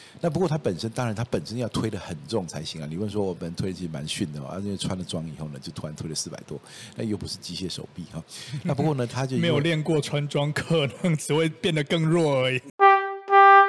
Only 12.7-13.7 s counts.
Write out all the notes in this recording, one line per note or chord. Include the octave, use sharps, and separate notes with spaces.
G4
G4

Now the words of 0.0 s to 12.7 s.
那不过它本身当然它本身要推的很重才行啊。你问说我们推其实蛮逊的啊，因为穿了装以后呢，就突然推了四百多，那又不是机械手臂哈。那不过呢，他就没有练过穿装，可能只会变得更弱而已。